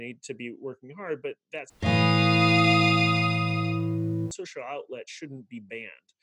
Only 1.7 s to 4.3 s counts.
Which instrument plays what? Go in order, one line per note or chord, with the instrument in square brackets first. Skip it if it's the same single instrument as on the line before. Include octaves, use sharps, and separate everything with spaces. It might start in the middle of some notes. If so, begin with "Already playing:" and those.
[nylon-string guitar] A2 E3 [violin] F5 D#6